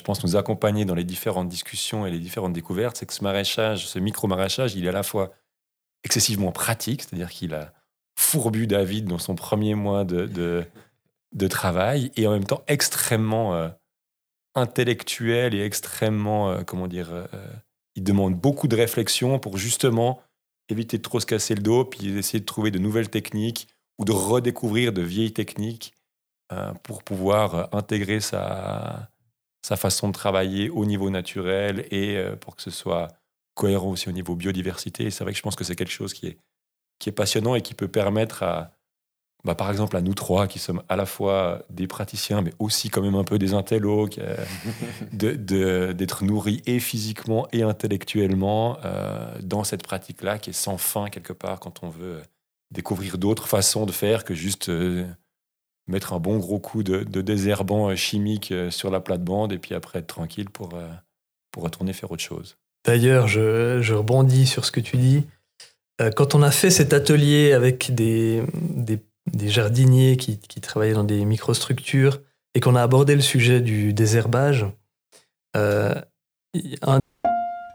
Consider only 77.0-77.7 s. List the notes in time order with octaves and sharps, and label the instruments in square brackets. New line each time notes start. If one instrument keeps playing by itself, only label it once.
[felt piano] F5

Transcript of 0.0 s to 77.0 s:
je pense, nous accompagner dans les différentes discussions et les différentes découvertes. C'est que ce maraîchage, ce micro-maraîchage, il est à la fois excessivement pratique, c'est-à-dire qu'il a fourbu David dans son premier mois de, de, travail, et en même temps extrêmement euh, intellectuel et extrêmement, euh, comment dire, euh, il demande beaucoup de réflexion pour justement éviter de trop se casser le dos, puis essayer de trouver de nouvelles techniques ou de redécouvrir de vieilles techniques pour pouvoir euh, intégrer sa, sa façon de travailler au niveau naturel et euh, pour que ce soit cohérent aussi au niveau biodiversité. Et c'est vrai que je pense que c'est quelque chose qui est, qui est passionnant et qui peut permettre à, bah, par exemple, à nous trois qui sommes à la fois des praticiens, mais aussi quand même un peu des intellos, euh, de- de- d'être nourris et physiquement et intellectuellement euh, dans cette pratique-là qui est sans fin quelque part quand on veut découvrir d'autres façons de faire que juste euh, mettre un bon gros coup de, de désherbant euh, chimique euh, sur la plate-bande et puis après être tranquille pour, euh, pour retourner faire autre chose. D'ailleurs, je, je rebondis sur ce que tu dis. Quand on a fait cet atelier avec des, des, jardiniers qui, qui travaillaient dans des microstructures et qu'on a abordé le sujet du désherbage, un